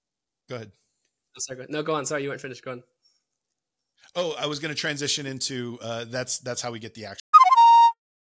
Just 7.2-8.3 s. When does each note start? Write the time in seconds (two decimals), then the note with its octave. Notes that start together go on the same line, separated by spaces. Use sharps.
7.34 D#6
7.39 C6
7.45 F#5
7.50 C6
7.56 A#5